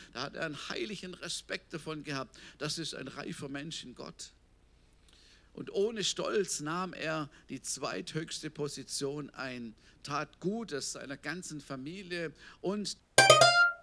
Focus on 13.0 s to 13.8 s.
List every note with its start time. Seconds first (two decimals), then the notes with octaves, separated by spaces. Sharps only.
13.18 G5
13.30 D#5
13.41 F5